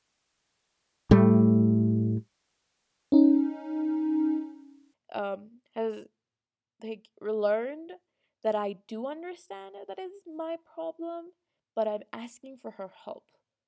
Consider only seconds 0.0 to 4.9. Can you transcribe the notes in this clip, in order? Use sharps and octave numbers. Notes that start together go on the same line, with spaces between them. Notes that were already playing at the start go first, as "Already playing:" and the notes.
A2 G3 A3
C#4 D#4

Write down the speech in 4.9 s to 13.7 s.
um has like learned that I do understand that is my problem but I'm asking for her help.